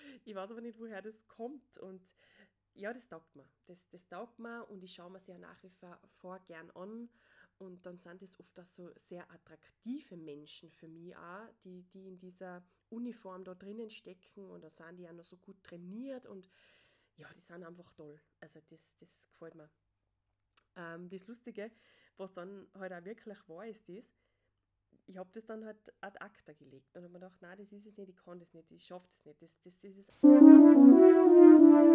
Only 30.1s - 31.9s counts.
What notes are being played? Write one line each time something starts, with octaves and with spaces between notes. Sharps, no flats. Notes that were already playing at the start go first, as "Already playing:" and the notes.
C4 D4
C#4 D#4
D4 E4
B3 C#4
E4 F#4
F#4
D#4 F4
D4 E4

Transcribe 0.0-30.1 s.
Ich weiß aber nicht, woher das kommt und ja, das taugt mir. Das, das taugt mir und ich schaue mir sie ja nach wie vor gern an und dann sind es oft auch so sehr attraktive Menschen für mich auch, die, die in dieser Uniform da drinnen stecken und da sind die ja noch so gut trainiert und ja, die sind einfach toll. Also das, das gefällt mir. Ähm, das Lustige, was dann halt auch wirklich war, ist das, ich habe das dann halt ad acta gelegt und habe mir gedacht, nein, das ist es nicht, ich kann das nicht, ich schaffe das nicht, das, das, das ist es